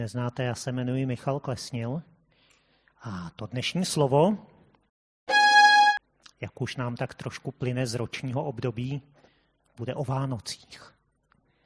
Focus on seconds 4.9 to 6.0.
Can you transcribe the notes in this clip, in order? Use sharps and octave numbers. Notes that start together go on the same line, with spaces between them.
G#5